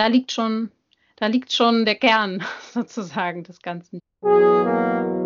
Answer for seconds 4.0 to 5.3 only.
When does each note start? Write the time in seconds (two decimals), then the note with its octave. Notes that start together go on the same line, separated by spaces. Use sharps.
4.24 E2 B2 F#3 G#4
4.63 A#3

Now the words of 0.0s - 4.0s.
da liegt schon da liegt schon der Kern sozusagen des Ganzen,